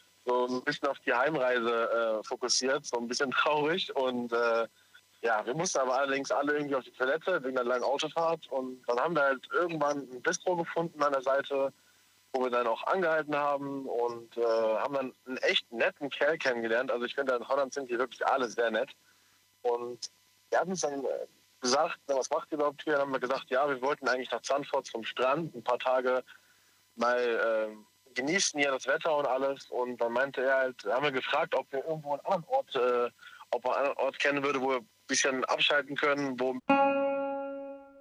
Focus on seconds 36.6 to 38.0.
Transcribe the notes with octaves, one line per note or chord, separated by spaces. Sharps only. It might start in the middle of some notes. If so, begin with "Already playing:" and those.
C#4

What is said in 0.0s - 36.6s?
so ein bisschen auf die Heimreise äh, fokussiert, so ein bisschen traurig. Und äh, ja, wir mussten aber allerdings alle irgendwie auf die Toilette wegen der langen Autofahrt. Und dann haben wir halt irgendwann ein Bistro gefunden an der Seite, wo wir dann auch angehalten haben und äh, haben dann einen echt netten Kerl kennengelernt. Also ich finde, in Holland sind die wirklich alle sehr nett. Und er hat uns dann äh, gesagt, was macht ihr überhaupt hier? Dann haben wir gesagt, ja, wir wollten eigentlich nach Zandvoort zum Strand, ein paar Tage mal äh, genießen hier das Wetter und alles. Und dann meinte er halt, haben wir gefragt, ob wir irgendwo einen anderen Ort, äh, ob er einen anderen Ort kennen würde, wo wir ein bisschen abschalten können, wo ein